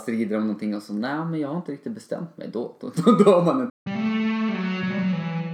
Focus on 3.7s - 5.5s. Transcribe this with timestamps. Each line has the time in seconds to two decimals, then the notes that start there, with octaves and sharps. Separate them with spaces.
3.87 G3
3.95 A3
4.49 G3
4.54 F#3
4.83 F#3
4.90 G3
4.98 F#3
5.13 E3